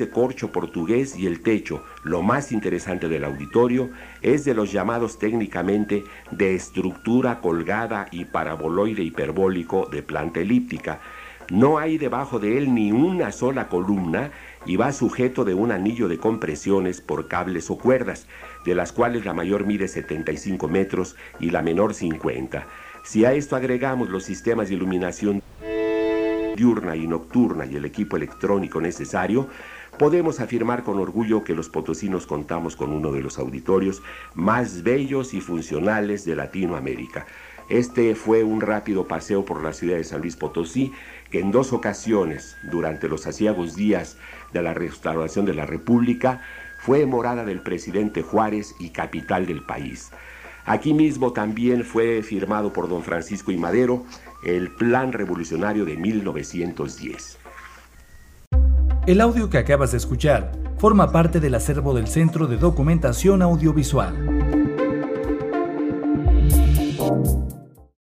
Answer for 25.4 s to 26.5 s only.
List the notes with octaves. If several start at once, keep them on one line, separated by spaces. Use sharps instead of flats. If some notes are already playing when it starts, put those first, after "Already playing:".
E4 A4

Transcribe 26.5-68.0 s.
diurna y nocturna y el equipo electrónico necesario, podemos afirmar con orgullo que los potosinos contamos con uno de los auditorios más bellos y funcionales de Latinoamérica. Este fue un rápido paseo por la ciudad de San Luis Potosí, que en dos ocasiones, durante los asiagos días de la restauración de la República, fue morada del presidente Juárez y capital del país. Aquí mismo también fue firmado por don Francisco y Madero el Plan Revolucionario de 1910. El audio que acabas de escuchar forma parte del acervo del Centro de Documentación Audiovisual.